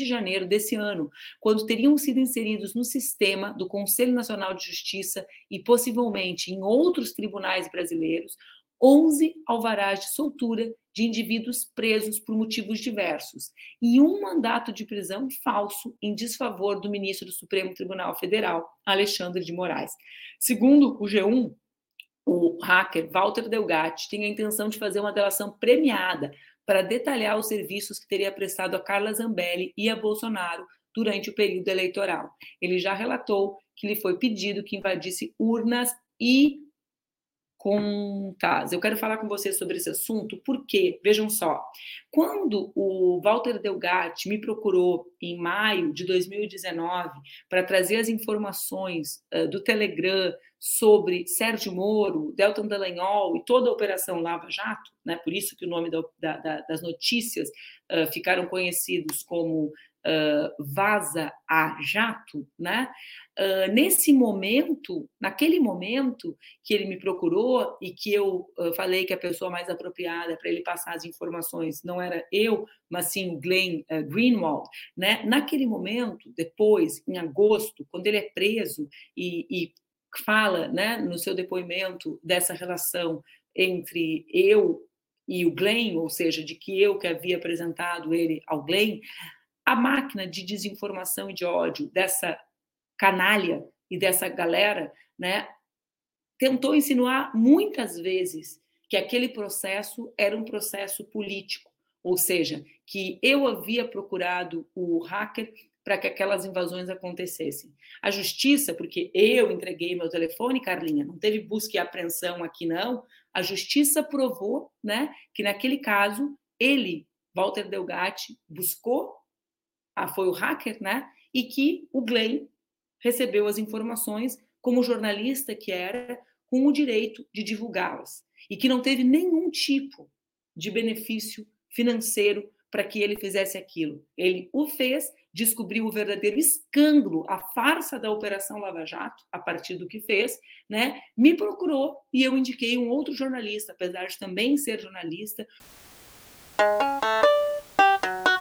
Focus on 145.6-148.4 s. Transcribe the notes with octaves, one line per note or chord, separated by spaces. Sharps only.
G#3
C#4
A3
D5
G4
F#3
F#4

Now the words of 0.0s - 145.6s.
de janeiro desse ano, quando teriam sido inseridos no sistema do Conselho Nacional de Justiça e possivelmente em outros tribunais brasileiros 11 alvarás de soltura de indivíduos presos por motivos diversos e um mandato de prisão falso em desfavor do ministro do Supremo Tribunal Federal, Alexandre de Moraes. Segundo o G1, o hacker Walter Delgatti tem a intenção de fazer uma delação premiada para detalhar os serviços que teria prestado a Carla Zambelli e a Bolsonaro durante o período eleitoral. Ele já relatou que lhe foi pedido que invadisse urnas e contas. Eu quero falar com vocês sobre esse assunto, porque, vejam só, quando o Walter Delgatti me procurou em maio de 2019 para trazer as informações uh, do Telegram sobre Sérgio Moro, Deltan Dallagnol e toda a Operação Lava Jato, né, por isso que o nome da, da, das notícias uh, ficaram conhecidos como Vaza a Jato, né? Uh, nesse momento, naquele momento que ele me procurou e que eu uh, falei que a pessoa mais apropriada para ele passar as informações não era eu, mas sim o Glenn Greenwald, né? Naquele momento, depois, em agosto, quando ele é preso e, e fala, né, no seu depoimento dessa relação entre eu e o Glenn, ou seja, de que eu que havia apresentado ele ao Glenn, a máquina de desinformação e de ódio dessa canalha e dessa galera, né, tentou insinuar muitas vezes que aquele processo era um processo político, ou seja, que eu havia procurado o hacker para que aquelas invasões acontecessem. A justiça, porque eu entreguei meu telefone, Carlinha, não teve busca e apreensão aqui não, a justiça provou, né, que naquele caso ele, Walter Delgatti, buscou ah, foi o hacker, né? E que o Glenn recebeu as informações como jornalista que era, com o direito de divulgá-las e que não teve nenhum tipo de benefício financeiro para que ele fizesse aquilo. Ele o fez, descobriu o verdadeiro escândalo, a farsa da Operação Lava Jato, a partir do que fez, né? Me procurou e eu indiquei um outro jornalista, apesar de também ser jornalista,